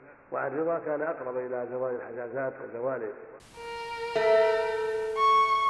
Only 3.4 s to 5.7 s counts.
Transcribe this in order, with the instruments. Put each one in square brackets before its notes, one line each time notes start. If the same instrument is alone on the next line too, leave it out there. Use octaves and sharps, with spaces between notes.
[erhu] A#4
[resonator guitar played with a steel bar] A3
[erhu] C#6